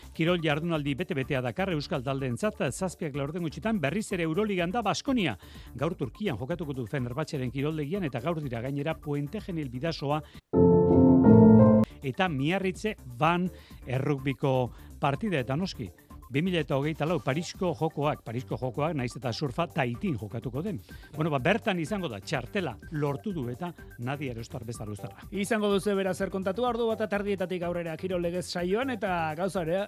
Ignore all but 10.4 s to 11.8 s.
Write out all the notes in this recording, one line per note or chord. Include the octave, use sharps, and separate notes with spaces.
G1 F2 C3 F3 A4
G1 F2 C3 F3
A#1 A2 A3 A#4
A2 A3 C5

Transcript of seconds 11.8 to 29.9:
eta Miarritze Van Errukbiko partida eta noski. 2008 lau, Parisko jokoak, Parisko jokoak, naiz eta surfa taitin jokatuko den. Bueno, ba, bertan izango da, txartela lortu du eta nadia erostar bezala ustara. Izango duzu bera zer kontatu, ordu bat atardietatik aurrera kiro legez saioan, eta gauza, ere,